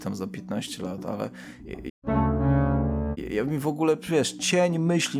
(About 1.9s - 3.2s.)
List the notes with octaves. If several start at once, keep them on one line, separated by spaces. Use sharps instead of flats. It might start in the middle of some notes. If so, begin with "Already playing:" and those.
D2 C#3 A3
C#3